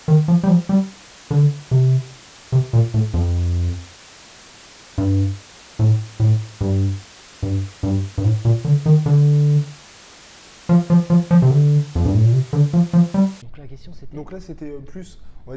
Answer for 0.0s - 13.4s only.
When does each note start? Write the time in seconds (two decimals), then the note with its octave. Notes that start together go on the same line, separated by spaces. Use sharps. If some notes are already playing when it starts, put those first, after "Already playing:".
0.08 D#3
0.28 F3
0.43 G3
0.49 F3
0.69 G3
1.31 D3
1.71 C3
2.52 C3
2.73 A#2
2.94 A2
3.14 F2
4.98 G2
5.79 A2
6.20 A2
6.61 G2
7.43 G2
7.83 G2
8.18 G2
8.24 A2
8.45 A#2
8.65 D3
8.86 D#3
9.06 D3
10.69 F3
10.90 F3
11.10 F3
11.31 F3
11.42 C3
11.51 D3
11.95 F2
12.05 G2
12.14 A2
12.23 A#2
12.33 C3
12.53 D3
12.73 F3
12.93 F3
13.14 G3